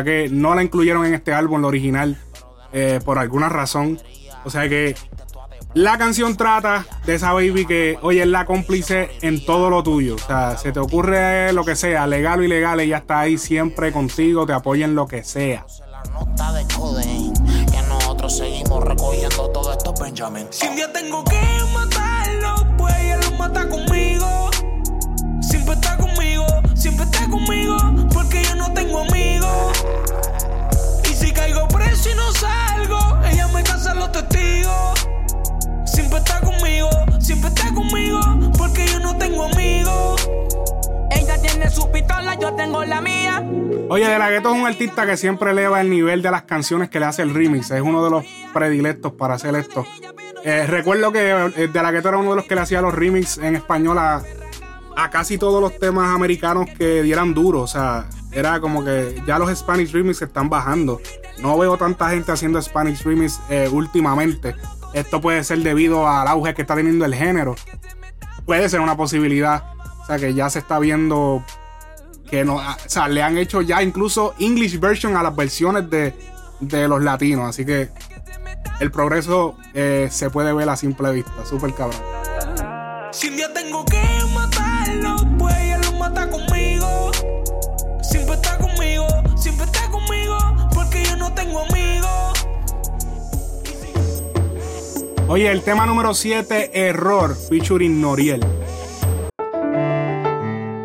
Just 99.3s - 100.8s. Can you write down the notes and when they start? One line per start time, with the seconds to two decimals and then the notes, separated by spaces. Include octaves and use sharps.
99.39 A4
99.53 E4
99.62 D4
99.73 D3 E4
99.90 E4
100.08 G4
100.25 A4
100.41 A2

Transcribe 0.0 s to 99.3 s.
que no la incluyeron en este álbum, la original, eh, por alguna razón. O sea que la canción trata de esa baby que, oye, es la cómplice en todo lo tuyo. O sea, se te ocurre lo que sea, legal o ilegal, ella está ahí siempre contigo, te apoya en lo que sea. La nota de que nosotros seguimos recogiendo todo esto Benjamin. Si un día tengo que matarlo, pues ella lo mata conmigo. Siempre está conmigo, siempre está conmigo, porque yo no tengo amigos. Y si caigo preso y no salgo, ella me casa los testigos. Siempre está conmigo, siempre está conmigo, porque yo no tengo amigos. Ella tiene su pistola, yo tengo la mía. Oye, De La Ghetto es un artista que siempre eleva el nivel de las canciones que le hace el remix. Es uno de los predilectos para hacer esto. Eh, recuerdo que eh, De La Ghetto era uno de los que le hacía los remix en español a, a casi todos los temas americanos que dieran duro. O sea, era como que ya los Spanish remix se están bajando. No veo tanta gente haciendo Spanish remix eh, últimamente. Esto puede ser debido al auge que está teniendo el género. Puede ser una posibilidad. O sea, que ya se está viendo que no, o sea, le han hecho ya incluso English version a las versiones de, de los latinos. Así que el progreso eh, se puede ver a simple vista. Súper cabrón. Día tengo que Oye, el tema número 7, Error, featuring Noriel.